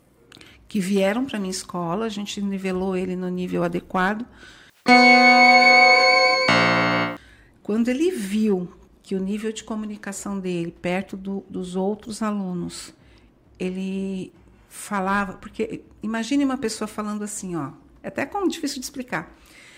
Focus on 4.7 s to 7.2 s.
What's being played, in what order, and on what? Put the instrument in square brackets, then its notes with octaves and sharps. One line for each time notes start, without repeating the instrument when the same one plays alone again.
[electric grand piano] B3 [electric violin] C5 C#7 [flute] F#5
[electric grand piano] A#1